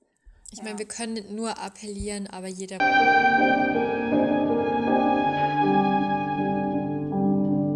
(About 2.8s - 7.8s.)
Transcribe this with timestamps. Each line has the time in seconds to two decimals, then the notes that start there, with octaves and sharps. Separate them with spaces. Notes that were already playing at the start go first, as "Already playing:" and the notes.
Already playing: D4 G4 C5 D#5 G5
2.99 A#3
3.38 D4 G4 C5 D#5
3.75 A#3 G#5
4.12 D4 G4 C5 D#5
4.50 A#3 G#5
4.87 D4 G4 C5 D#5
5.24 D3
5.61 G3 D4 G4
5.99 D3
6.37 G3 D4 G4
6.73 D3
7.11 G3 D4 G4
7.49 D3